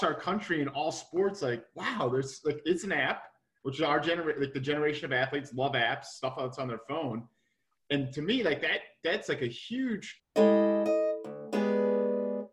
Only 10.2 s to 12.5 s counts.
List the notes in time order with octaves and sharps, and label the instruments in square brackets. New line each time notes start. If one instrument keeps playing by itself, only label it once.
[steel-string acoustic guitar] G#3 E4 G4 A4 D#5
D#5
D2
G#3 B3 G4 G#4 B4 D5